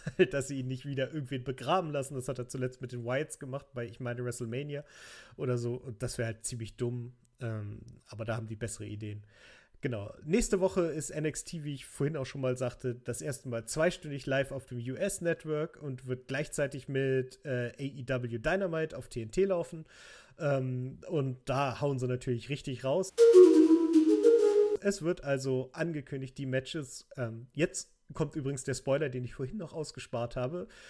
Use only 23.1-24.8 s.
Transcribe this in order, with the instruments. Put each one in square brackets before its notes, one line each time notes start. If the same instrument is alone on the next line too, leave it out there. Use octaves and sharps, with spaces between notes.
[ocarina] A#4
F#4
E4
D#4
E4
D#4
G#4
A#4
G#4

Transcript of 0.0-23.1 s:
halt, dass sie ihn nicht wieder irgendwen begraben lassen. Das hat er zuletzt mit den Whites gemacht, bei, ich meine, WrestleMania oder so. Und das wäre halt ziemlich dumm. Ähm, aber da haben die bessere Ideen. Genau. Nächste Woche ist NXT, wie ich vorhin auch schon mal sagte, das erste Mal zweistündig live auf dem US Network und wird gleichzeitig mit äh, AEW Dynamite auf TNT laufen. Ähm, und da hauen sie natürlich richtig raus.